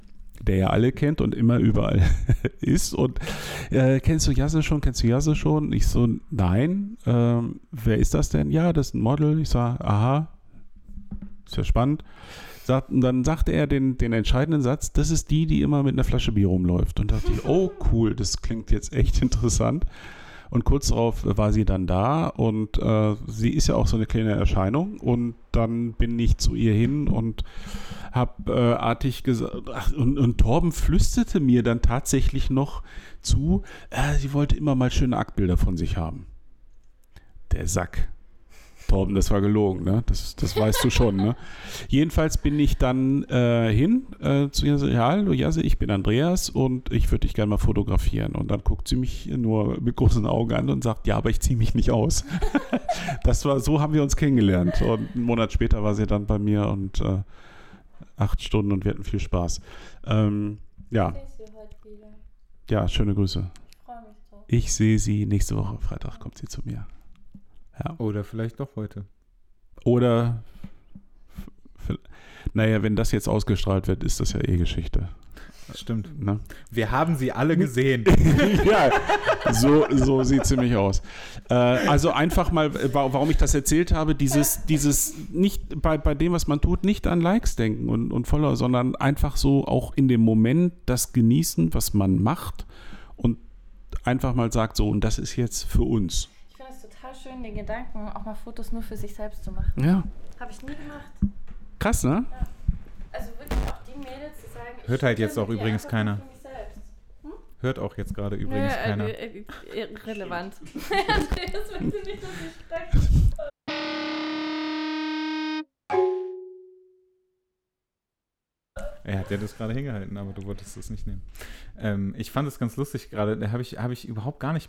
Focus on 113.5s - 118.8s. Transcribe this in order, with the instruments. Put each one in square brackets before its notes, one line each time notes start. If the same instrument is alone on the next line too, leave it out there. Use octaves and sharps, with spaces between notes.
[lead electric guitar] D#4 D5
[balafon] F#4 G4 C#5 F#5 G#5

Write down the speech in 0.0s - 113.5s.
der ja alle kennt und immer überall ist. Und äh, kennst du Jase schon? Kennst du Jase schon? Ich so, nein. Ähm, wer ist das denn? Ja, das ist ein Model. Ich sage, aha, ist ja spannend. Sagt, und dann sagte er den, den entscheidenden Satz, das ist die, die immer mit einer Flasche Bier rumläuft. Und dachte ich, oh cool, das klingt jetzt echt interessant. Und kurz darauf war sie dann da und äh, sie ist ja auch so eine kleine Erscheinung. Und dann bin ich zu ihr hin und habe äh, artig gesagt, und, und Torben flüsterte mir dann tatsächlich noch zu, äh, sie wollte immer mal schöne Aktbilder von sich haben. Der Sack. Torben, das war gelogen, ne? Das, das weißt du schon, ne? Jedenfalls bin ich dann äh, hin äh, zu ihr, ja, hallo Jasse, ich bin Andreas und ich würde dich gerne mal fotografieren. Und dann guckt sie mich nur mit großen Augen an und sagt, ja, aber ich ziehe mich nicht aus. das war, so haben wir uns kennengelernt. Und einen Monat später war sie dann bei mir und äh, acht Stunden und wir hatten viel Spaß. Ähm, ja. Ja, schöne Grüße. Ich sehe sie nächste Woche, Freitag kommt sie zu mir. Ja. Oder vielleicht doch heute. Oder, naja, wenn das jetzt ausgestrahlt wird, ist das ja eh Geschichte. Das stimmt. Ne? Wir haben sie alle gesehen. ja, so, so sieht ziemlich aus. Äh, also einfach mal, warum ich das erzählt habe, dieses, dieses nicht bei, bei dem, was man tut, nicht an Likes denken und, und voller, sondern einfach so auch in dem Moment das genießen, was man macht und einfach mal sagt, so, und das ist jetzt für uns total schön, den Gedanken, auch mal Fotos nur für sich selbst zu machen. Ja. Habe ich nie gemacht. Krass, ne? Ja. Also wirklich auch die Mädels zu sagen. Hört halt jetzt auch übrigens keiner. Hm? Hört auch jetzt gerade übrigens Nö, keiner. Äh, äh, relevant. das will sie nicht, dass ich spreche.